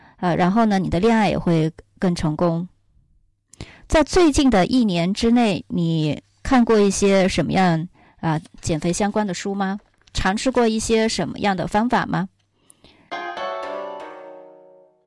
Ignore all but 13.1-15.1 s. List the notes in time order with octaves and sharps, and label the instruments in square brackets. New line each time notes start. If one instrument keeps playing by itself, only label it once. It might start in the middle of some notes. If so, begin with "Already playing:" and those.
[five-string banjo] F4 G#4 G5
[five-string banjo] F#4 A4 C#5 [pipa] E5
[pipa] C3 G3 D4
D#3 F#3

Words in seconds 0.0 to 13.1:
呃，然后呢，你的恋爱也会更成功。在最近的一年之内，你看过一些什么样啊减肥相关的书吗？尝试过一些什么样的方法吗？